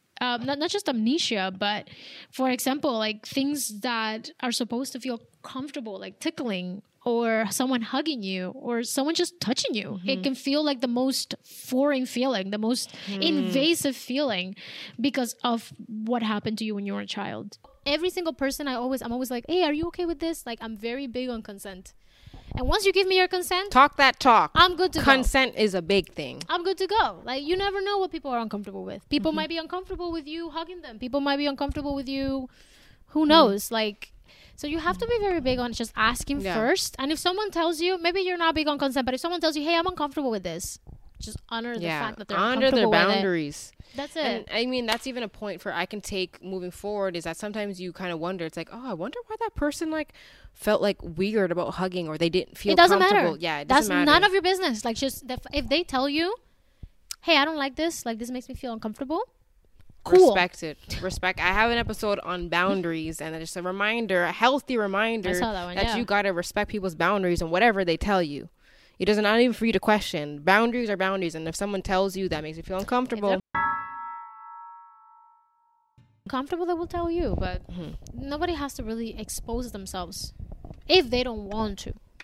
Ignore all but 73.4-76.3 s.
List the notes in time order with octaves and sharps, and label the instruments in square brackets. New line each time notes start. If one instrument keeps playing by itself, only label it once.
[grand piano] A5 A#5 C#6 E6 G#6 B6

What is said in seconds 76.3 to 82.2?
comfortable, they will tell you. But Mm-hmm. nobody has to really expose themselves if they don't want to.